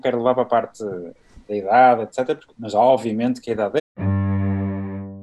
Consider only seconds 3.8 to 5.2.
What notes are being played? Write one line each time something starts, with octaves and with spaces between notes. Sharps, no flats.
G2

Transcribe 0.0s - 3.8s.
quero levar para a parte da idade, etc. Mas obviamente que a idade